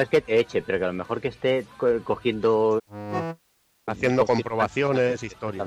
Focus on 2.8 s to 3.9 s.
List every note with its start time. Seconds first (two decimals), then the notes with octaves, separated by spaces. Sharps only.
2.89 G#2
3.12 E3 F#4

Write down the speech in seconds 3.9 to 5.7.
Haciendo cogiendo- comprobaciones, historias.